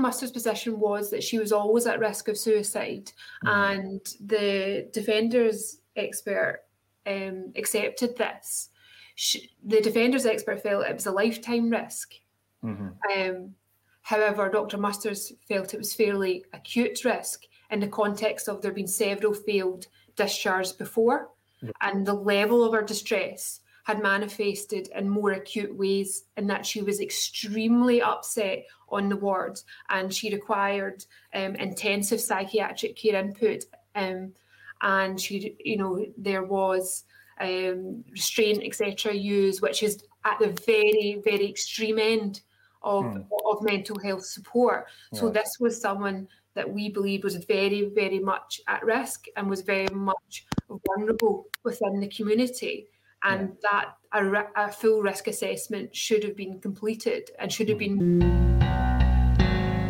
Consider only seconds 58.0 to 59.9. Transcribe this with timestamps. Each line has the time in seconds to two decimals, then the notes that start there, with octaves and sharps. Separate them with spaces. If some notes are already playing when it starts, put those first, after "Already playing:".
Already playing: F3
58.21 B1
58.60 B1
59.00 B1
59.39 G#1 F#3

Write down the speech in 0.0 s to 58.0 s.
Muster's position was that she was always at risk of suicide, mm. and the defenders expert um, accepted this. She, the defenders expert felt it was a lifetime risk. Mm-hmm. Um, however, Dr. Musters felt it was fairly acute risk in the context of there being several failed discharges before, yeah. and the level of her distress had manifested in more acute ways in that she was extremely upset on the ward and she required um, intensive psychiatric care input um, and she you know there was um, restraint etc used which is at the very very extreme end of, hmm. of mental health support yeah. so this was someone that we believe was very very much at risk and was very much vulnerable within the community and yeah. that a, a, full risk assessment should have been completed and should have been mm-hmm.